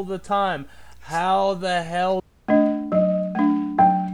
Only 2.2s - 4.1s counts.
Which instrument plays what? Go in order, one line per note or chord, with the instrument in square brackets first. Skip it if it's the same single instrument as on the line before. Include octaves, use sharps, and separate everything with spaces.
[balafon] A3 D4 [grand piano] D#5
[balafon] F#3 [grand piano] D#5
[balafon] A3 D4
[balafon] F#3 [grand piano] G5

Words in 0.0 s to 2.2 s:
the time. How the hell